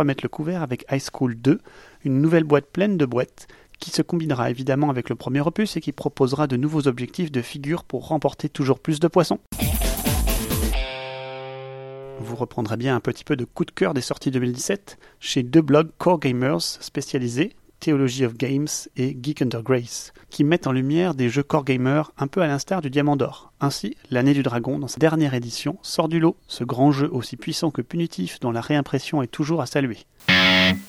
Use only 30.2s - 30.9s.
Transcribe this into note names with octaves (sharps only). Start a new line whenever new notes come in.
F#2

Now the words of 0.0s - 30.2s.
remettent le couvert avec High School 2, une nouvelle boîte pleine de boîtes qui se combinera évidemment avec le premier opus et qui proposera de nouveaux objectifs de figures pour remporter toujours plus de poissons. Vous reprendrez bien un petit peu de coup de cœur des sorties 2017 chez deux blogs Core Gamers spécialisés, Theology of Games et Geek Under Grace, qui mettent en lumière des jeux core gamer un peu à l'instar du Diamant d'Or. Ainsi, l'année du dragon, dans sa dernière édition, sort du lot, ce grand jeu aussi puissant que punitif dont la réimpression est toujours à saluer.